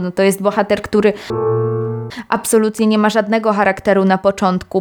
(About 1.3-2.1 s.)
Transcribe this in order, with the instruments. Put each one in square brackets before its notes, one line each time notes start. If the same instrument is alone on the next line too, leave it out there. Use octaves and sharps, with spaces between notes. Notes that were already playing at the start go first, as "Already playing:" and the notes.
Already playing: [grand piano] A#2 A3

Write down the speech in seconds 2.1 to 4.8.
absolutnie nie ma żadnego charakteru na początku.